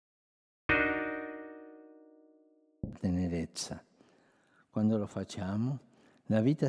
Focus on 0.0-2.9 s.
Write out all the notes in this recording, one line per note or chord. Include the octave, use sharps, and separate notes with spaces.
D4 D#4 F#4 A#4 D#5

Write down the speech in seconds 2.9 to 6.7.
tenerezza. Quando lo facciamo, la vita